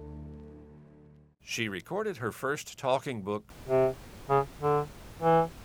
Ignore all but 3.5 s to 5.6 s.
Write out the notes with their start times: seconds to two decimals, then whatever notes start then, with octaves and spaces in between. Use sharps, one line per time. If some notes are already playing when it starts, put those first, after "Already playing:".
3.68 C3
4.30 C#3
4.61 D3
5.22 E3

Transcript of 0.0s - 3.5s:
She recorded her first talking book